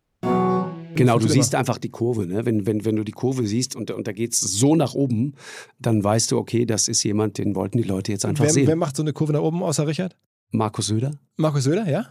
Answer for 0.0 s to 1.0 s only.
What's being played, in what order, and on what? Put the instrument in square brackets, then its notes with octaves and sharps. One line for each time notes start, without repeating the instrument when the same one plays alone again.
[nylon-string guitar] E2 B2 F#3 [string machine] E3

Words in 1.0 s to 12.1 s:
Genau, du siehst einfach die Kurve. Ne? Wenn, wenn, wenn du die Kurve siehst und, und da geht es so nach oben, dann weißt du, okay, das ist jemand, den wollten die Leute jetzt einfach wer, sehen. Wer macht so eine Kurve nach oben? außer Richard? Markus Söder. Markus Söder, ja?